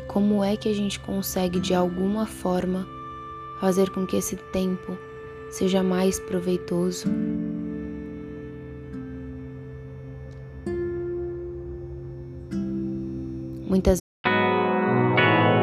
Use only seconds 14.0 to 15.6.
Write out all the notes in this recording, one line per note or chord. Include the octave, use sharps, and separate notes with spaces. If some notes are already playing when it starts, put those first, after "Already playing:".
G#2 F#3 B3 F#4
G#2
B2
A2 E3 B3 F#4 C#5